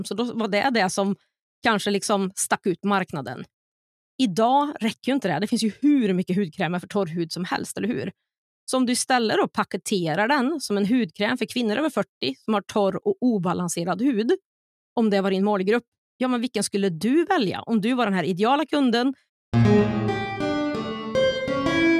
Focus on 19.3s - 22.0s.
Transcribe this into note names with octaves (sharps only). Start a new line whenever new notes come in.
A#2
G#3
A2
G4
D4
A3
C5
C#4
E4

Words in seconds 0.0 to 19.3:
Så då var det det som kanske liksom stack ut marknaden. Idag räcker ju inte det. Det finns ju hur mycket hudkrämer för torr hud som helst, eller hur? Så om du istället då paketerar den som en hudkräm för kvinnor över 40 som har torr och obalanserad hud, om det var din målgrupp, ja men vilken skulle du välja om du var den här ideala kunden,